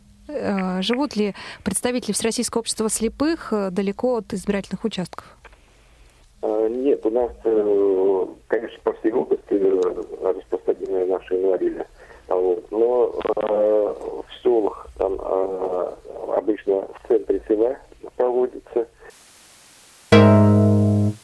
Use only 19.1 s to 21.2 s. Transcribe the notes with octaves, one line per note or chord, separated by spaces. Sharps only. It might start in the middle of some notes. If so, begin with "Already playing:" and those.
G#2 A#4 E5